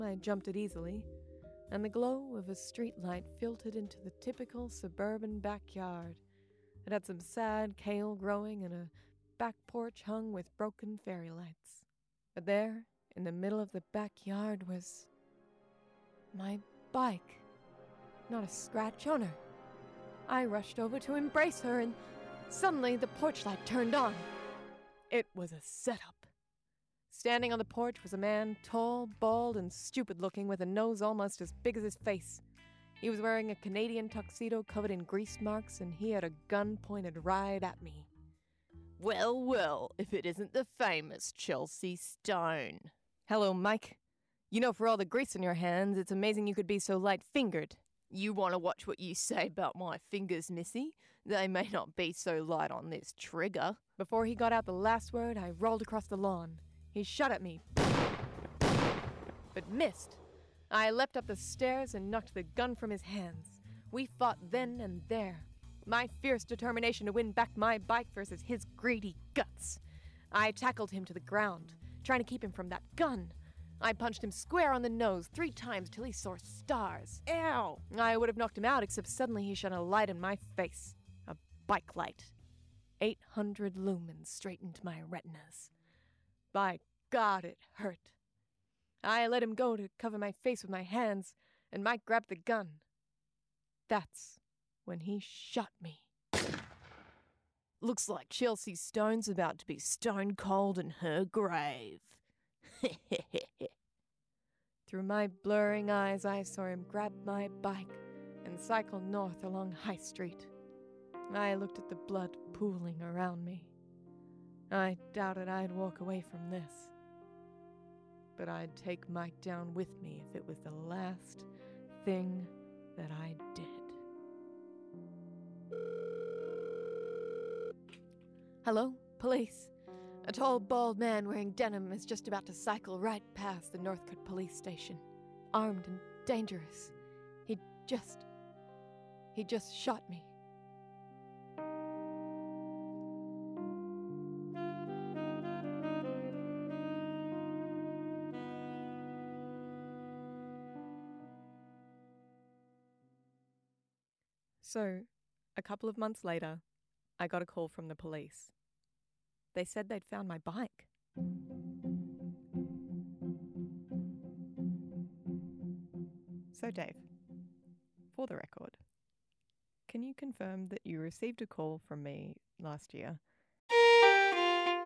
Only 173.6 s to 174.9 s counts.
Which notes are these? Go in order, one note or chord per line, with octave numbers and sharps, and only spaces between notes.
A#4
G4
F4